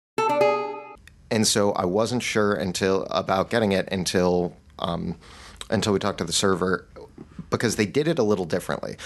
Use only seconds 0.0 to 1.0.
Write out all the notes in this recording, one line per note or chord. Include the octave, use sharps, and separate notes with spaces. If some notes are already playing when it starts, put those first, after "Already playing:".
A4
D4
G#4